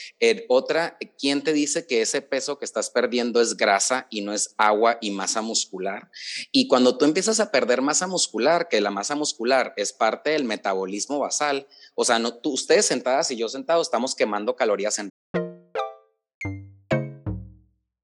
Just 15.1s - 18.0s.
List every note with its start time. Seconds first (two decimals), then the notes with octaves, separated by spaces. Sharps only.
15.34 F3 F4 A#4 D#5
15.75 A4 C5 E5 G5 D6
16.41 G2 C7
16.91 C#3 A3 E4 C5 D#5 C#7
17.26 B1 G#2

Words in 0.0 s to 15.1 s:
Eh, otra, ¿quién te dice que ese peso que estás perdiendo es grasa y no es agua y masa muscular? Y cuando tú empiezas a perder masa muscular, que la masa muscular es parte del metabolismo basal, o sea, no, tú, ustedes sentadas y yo sentado estamos quemando calorías en